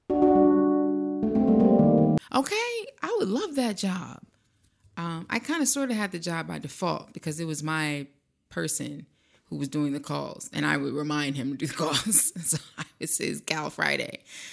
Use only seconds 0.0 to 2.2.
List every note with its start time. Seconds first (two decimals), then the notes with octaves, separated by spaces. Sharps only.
0.10 D4 F#4
0.22 D4 F#4
0.35 G3
1.23 A3
1.35 A3 C4
1.47 G3 A#3
1.60 G3 A#3
1.79 D#3
1.98 D#3